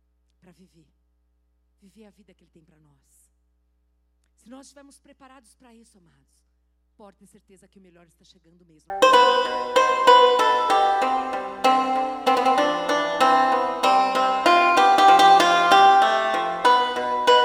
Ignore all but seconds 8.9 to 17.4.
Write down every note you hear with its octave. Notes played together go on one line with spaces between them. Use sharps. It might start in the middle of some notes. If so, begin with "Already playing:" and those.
Already playing: G3
C5
B3 B4
B2
B2 C5
B3 B4
B2 A4
B2 G4
B3 C4
G3
D3 C4
D3
B3 C4
B3
C4
F3 D4
E3 D4
E3 C4
B3
G3 C4
C3 C4
C3 F4
B3 G4
G4
F3
G4
C3 F4
C3 G4
A3
F3
B3 B4
B2
B2 B4